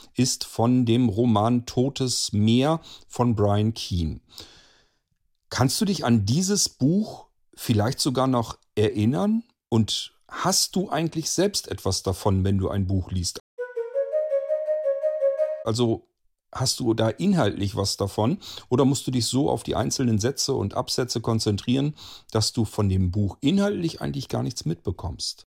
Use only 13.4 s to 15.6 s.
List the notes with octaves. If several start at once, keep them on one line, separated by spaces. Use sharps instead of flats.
B4
A#4
C#5
D#5
C#5
D#5
D#5
C#5
D#5
C#5
D#5